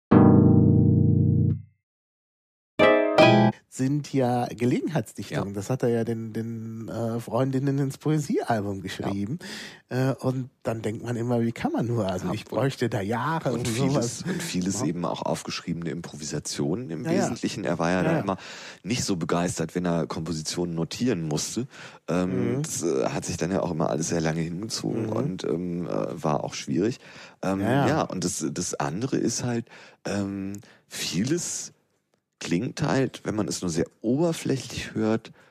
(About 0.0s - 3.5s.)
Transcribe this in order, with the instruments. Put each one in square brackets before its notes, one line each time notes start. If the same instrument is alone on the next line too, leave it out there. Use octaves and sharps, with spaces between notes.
[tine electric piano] G2 B2 D#3 A3
[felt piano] D#4 G#4 C5 [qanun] D5 E5
[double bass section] B2 G#3 [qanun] F3 G#5 [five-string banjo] E4 G4 [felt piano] D#5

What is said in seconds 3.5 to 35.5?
sind ja Gelegenheitsdichtungen. Ja. Das hat er ja den, den äh, Freundinnen ins Poesiealbum geschrieben. Äh, und dann denkt man immer, wie kann man nur? Also Ja, ich bräuchte da Jahre Und und vieles, sowas. und vieles Ja. eben auch aufgeschriebene Improvisationen im Ja, ja. Wesentlichen. Er war ja, Ja, da ja. immer nicht so begeistert, wenn er Kompositionen notieren musste. Ähm, Mhm. Das äh, hat sich dann ja auch immer alles sehr lange hingezogen und ähm, äh, war auch schwierig. Ähm, Ja, ja. ja, und das, das andere ist halt, ähm, vieles klingt halt, wenn man es nur sehr oberflächlich hört,